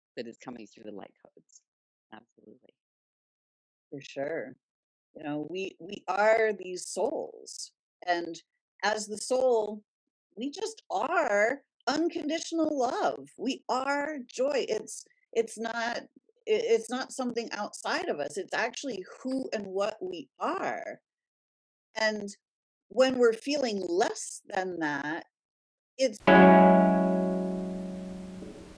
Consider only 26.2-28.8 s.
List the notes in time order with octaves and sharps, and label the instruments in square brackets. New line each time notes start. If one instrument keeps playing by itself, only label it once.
[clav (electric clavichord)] F#3 G#3 C#4 E4